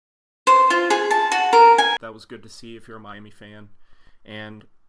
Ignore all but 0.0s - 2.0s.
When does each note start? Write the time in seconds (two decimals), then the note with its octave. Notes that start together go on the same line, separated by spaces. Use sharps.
0.47 C5
0.70 F4
0.90 G#4
1.11 A5
1.32 F#4
1.53 A#4
1.78 G#5